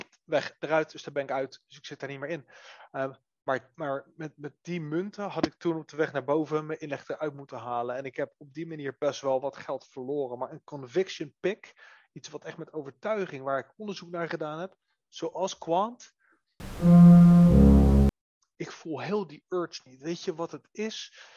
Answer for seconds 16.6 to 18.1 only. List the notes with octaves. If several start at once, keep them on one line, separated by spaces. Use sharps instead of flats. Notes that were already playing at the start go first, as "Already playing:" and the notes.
F3
C#2